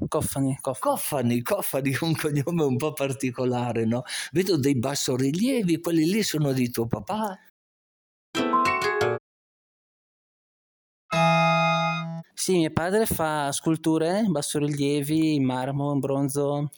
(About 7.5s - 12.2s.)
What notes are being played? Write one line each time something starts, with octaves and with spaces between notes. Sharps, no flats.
A3 B3 C4 E4 E5 G5
C6
F#4 C#7 E7
F#4 G#4
A#2 F4 F#4 A4
E3 E5 F5 G#5 D#6